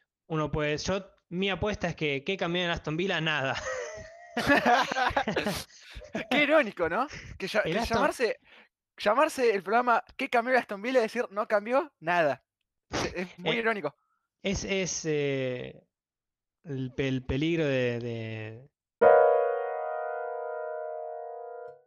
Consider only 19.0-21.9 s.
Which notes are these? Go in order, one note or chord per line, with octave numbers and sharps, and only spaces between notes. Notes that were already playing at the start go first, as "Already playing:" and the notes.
A#4 B4 C#5 D#5 F5 F#5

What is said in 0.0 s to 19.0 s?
Uno puede, yo, mi apuesta es que, ¿qué cambió en Aston Villa? Nada. Qué irónico, ¿no? Que, ya- El que Aston- llamarse, llamarse el programa ¿Qué cambió el Aston Villa? y decir no cambió nada. Es, es muy Eh, irónico. Es, es eh, el, pe- el peligro de, de-